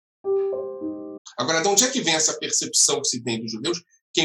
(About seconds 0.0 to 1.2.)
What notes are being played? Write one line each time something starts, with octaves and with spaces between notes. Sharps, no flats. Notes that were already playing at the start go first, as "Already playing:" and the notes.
G4
C5
D#4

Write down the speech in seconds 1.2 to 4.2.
Agora, de onde é que vem essa percepção que se tem dos judeus, que é